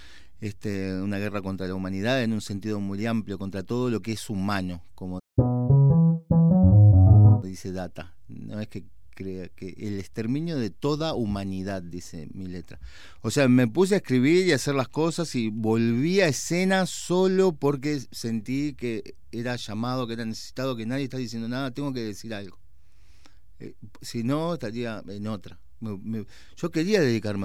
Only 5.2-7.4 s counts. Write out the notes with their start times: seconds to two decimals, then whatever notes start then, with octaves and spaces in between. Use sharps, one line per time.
5.38 B2
5.69 C#3
5.90 E3
6.31 E3
6.51 F#3
6.63 F#2
6.71 G#2
6.93 F#2
7.07 A2
7.13 G#2
7.25 B2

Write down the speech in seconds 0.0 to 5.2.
este, una guerra contra la humanidad en un sentido muy amplio, contra todo lo que es humano, como